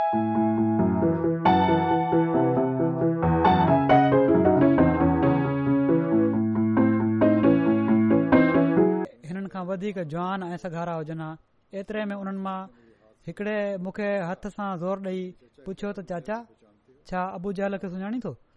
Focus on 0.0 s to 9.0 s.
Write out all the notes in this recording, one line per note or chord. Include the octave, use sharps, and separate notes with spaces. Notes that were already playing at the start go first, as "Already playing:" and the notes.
Already playing: E5 G#5
A2
A2
A2
F#2
E3
E3
F#2 F#5 A5
E3
E3
E3
C3
C3
E3
E3
E2
F#2 F#5 A5
C#3 E5 G#5
C#3 D#5 F#5
C#3 G#4 C5
E4 G#4
F#2
D#4 F#4
C#3
C#4 E4
E2 C4 D#4
E2 C#4
C#3 C#4
C#3
C#3
E3
A2
A2
A2
A2 C4
A2
A2 C4 D#4
E3 C#4
A2
A2
E3 C#4
E3 C4 D#4
E3 C#4 E4
F#3 E4 G#4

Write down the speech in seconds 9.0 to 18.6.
हिननि खां वधीक जवान ऐं सघारा हुजनि हा एतिरे में उन्हनि मां हिकड़े मूंखे हथ सां ज़ोर ॾेई पुछियो त चाचा छा अबू जहल खे सुञाणी थो